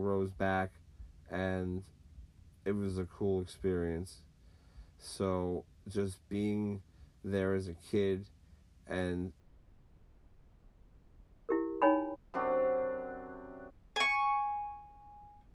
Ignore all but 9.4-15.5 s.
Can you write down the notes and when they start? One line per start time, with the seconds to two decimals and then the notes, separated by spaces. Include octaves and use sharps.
11.49 E4 G4 A#4
11.82 D#4 C#5 G5 G#5 A#5 B5
12.34 F#2 C3 D4 F#4
13.96 G#5 C#6